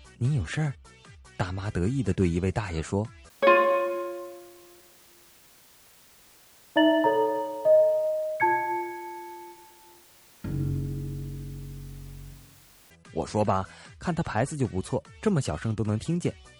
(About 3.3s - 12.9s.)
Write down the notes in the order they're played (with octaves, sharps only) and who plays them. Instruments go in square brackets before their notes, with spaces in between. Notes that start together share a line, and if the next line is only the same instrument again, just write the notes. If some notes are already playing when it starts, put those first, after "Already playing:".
[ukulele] F4 C#5
[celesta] D#4 D5 E5 A#5 A6 F#7
A4 C#5 A#5
D#5
F4 A5 G#6 C#7
[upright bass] F#1 D#3